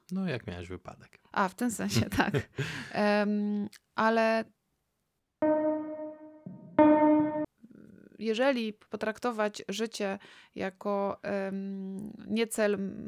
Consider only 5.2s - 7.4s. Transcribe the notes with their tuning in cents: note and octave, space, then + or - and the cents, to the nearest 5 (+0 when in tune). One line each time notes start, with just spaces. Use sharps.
D#4 -20
D#4 -45